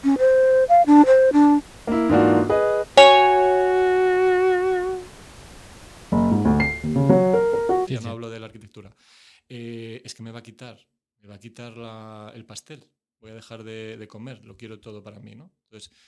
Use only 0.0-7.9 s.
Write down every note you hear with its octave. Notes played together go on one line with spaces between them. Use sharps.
C#4
C5
F5
D4
C5
D4
A#3 E4
G#2 E3 A#3 D4 F4 F#4
G#4 B4 D#5
F#4 C#5 G#5
F#1
G#2
D2
C7
D#2
C#3
F#3
A#4
A#4
F#4